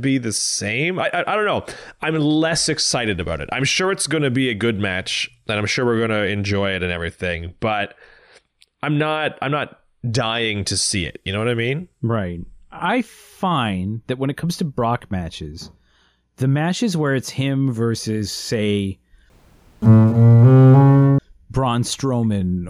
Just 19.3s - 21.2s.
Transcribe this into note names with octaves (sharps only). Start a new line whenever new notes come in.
A2
A#2
C3
C#3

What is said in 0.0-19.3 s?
be the same. I, I I don't know. I'm less excited about it. I'm sure it's going to be a good match, and I'm sure we're going to enjoy it and everything. But I'm not. I'm not dying to see it. You know what I mean? Right. I find that when it comes to Brock matches, the matches where it's him versus, say,